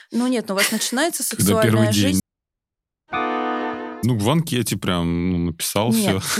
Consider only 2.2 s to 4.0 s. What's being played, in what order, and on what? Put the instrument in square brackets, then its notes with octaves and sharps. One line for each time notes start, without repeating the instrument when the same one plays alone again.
[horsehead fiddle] B3 D#4 [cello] F4 A4 [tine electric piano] F#5 D6 D#6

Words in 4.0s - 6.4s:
день. Ну, в анкете прям ну, написал Нет, все.